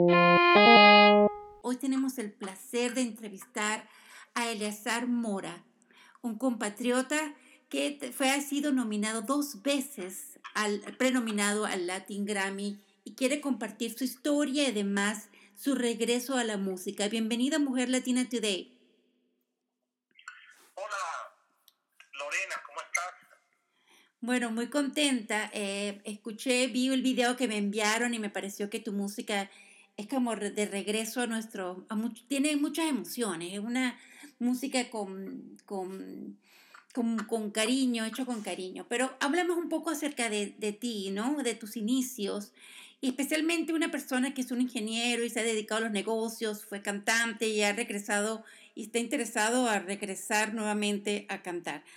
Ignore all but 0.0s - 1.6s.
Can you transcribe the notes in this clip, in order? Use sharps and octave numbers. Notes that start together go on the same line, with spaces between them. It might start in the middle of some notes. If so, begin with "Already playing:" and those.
Already playing: F3
F4
G#3 G#4
A#3
G#3